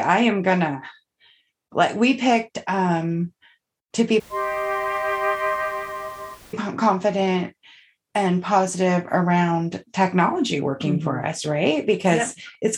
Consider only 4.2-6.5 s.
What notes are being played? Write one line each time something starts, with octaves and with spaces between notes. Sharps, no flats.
G4 D#5 C6